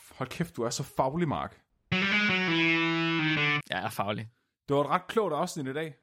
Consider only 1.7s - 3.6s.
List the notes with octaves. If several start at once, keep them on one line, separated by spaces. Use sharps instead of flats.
F#3
G3
G#3
F#3
E3
D#3
D3